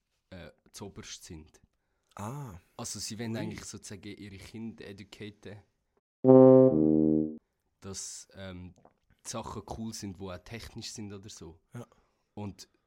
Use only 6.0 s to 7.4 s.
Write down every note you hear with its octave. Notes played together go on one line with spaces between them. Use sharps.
C3
D#2